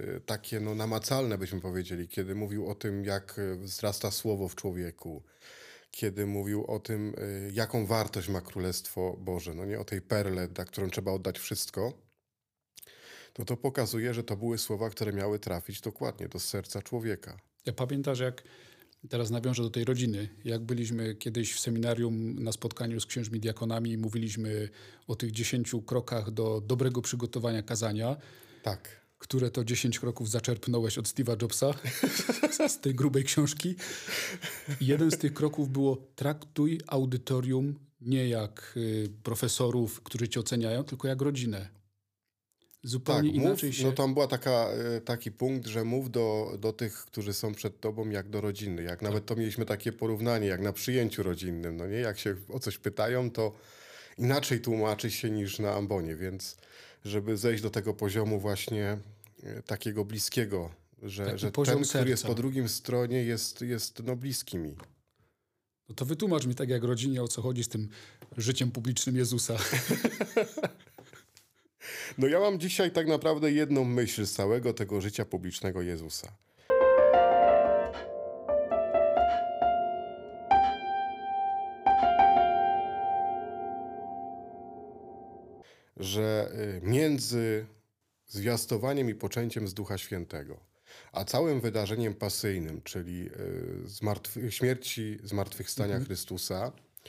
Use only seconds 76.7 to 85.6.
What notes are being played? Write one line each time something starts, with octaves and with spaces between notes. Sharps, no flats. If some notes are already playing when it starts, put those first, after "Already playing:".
Already playing: A#4 C5
C5
D5
F5
F5
F5
E5
D5
D5
E5
E5
F5
F5
G5
G5
F5
G5
F5